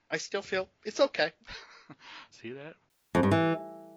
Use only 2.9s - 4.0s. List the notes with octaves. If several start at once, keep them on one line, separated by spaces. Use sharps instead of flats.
F2
G2
E3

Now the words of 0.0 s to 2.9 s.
I still feel it's okay. See that?